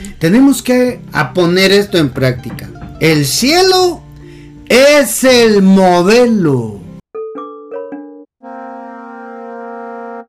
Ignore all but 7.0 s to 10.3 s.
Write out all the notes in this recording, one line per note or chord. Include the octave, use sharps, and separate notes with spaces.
A4
D4 B4 D6
A#4 C#5 B5
D4
A#3 C4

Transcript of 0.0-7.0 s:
Tenemos que poner esto en práctica. El cielo es el modelo,